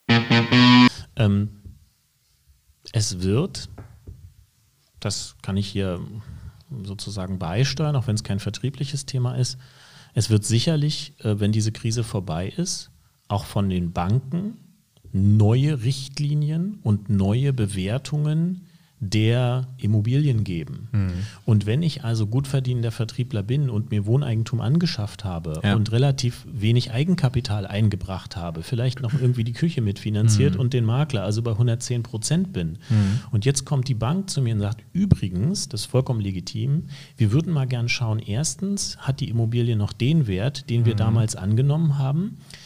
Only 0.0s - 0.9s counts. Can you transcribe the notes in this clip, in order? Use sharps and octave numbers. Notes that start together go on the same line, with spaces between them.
A#2
A#2
B2